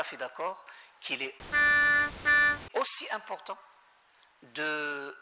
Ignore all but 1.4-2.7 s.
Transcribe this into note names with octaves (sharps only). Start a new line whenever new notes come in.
D4
D4